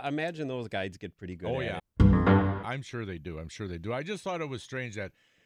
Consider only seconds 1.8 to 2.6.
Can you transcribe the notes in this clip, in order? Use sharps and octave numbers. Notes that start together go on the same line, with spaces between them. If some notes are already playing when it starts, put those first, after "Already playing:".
G2
F2
G2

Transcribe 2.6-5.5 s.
I'm sure they do. I'm sure they do. I just thought it was strange that